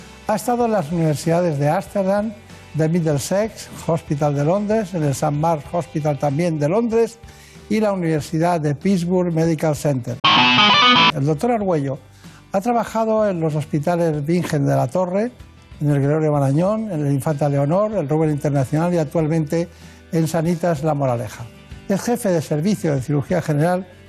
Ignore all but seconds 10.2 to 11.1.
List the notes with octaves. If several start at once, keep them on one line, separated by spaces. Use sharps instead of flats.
G#2 D#3
B2
G#3
B4 D5
B3
E3 A3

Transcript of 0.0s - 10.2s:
Ha estado en las universidades de Ámsterdam, de Middlesex Hospital de Londres, en el St. Mark's Hospital también de Londres y la Universidad de Pittsburgh Medical Center.